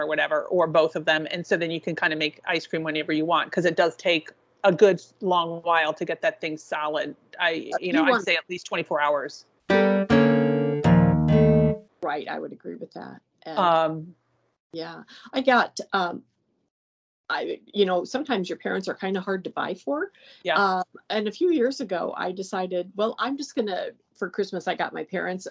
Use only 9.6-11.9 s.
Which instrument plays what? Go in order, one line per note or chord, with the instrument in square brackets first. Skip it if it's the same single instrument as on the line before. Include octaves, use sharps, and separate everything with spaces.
[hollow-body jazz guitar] G3 G4 [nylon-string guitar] B3 A4 A#4
[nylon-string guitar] D3 [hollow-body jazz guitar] A#3 C#4
[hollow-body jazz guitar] D#2 [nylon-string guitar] A#2 F3
[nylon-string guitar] D#3 G3 A3